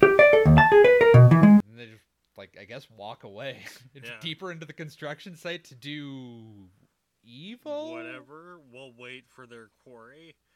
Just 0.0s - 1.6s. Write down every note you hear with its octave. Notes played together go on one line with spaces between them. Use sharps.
G4
D5
A4
D#2
A5
G#4
B4
A#4
B2
E3
G#3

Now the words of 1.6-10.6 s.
And they just like I guess walk away Yeah. deeper into the construction site to do evil. Whatever. We'll wait for their quarry,